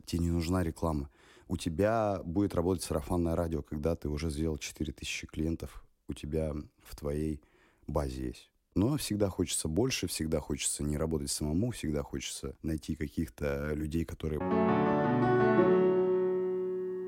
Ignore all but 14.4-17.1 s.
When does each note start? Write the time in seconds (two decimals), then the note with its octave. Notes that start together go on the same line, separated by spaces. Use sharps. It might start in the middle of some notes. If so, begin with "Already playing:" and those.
Already playing: F#2 F#3
14.51 A3
14.68 D3
14.86 D4
15.04 B2
15.22 F#4
15.40 A3
15.57 F#3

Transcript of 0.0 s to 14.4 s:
Тебе не нужна реклама. У тебя будет работать сарафанное радио, когда ты уже сделал 4000 клиентов. У тебя в твоей базе есть. Но всегда хочется больше, всегда хочется не работать самому, всегда хочется найти каких-то людей, которые